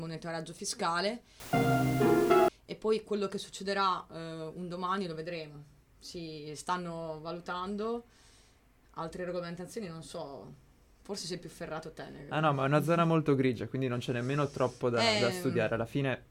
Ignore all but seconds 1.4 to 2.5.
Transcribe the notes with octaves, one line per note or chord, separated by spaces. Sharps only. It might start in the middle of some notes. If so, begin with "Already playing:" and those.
C#2 C3 D#3 F5
E3 A#3 F4 G#4
F#4 G#4 E5 F5